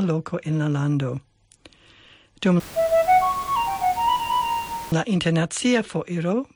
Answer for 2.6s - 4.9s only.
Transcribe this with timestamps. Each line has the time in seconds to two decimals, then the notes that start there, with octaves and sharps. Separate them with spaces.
2.76 E5
2.91 E5
3.07 F#5
3.21 C#6
3.36 C#6
3.46 C#6
3.56 A#5
3.67 G5
3.81 F#5
3.96 A#5
4.08 B5
4.19 A#5
4.30 B5
4.42 A#5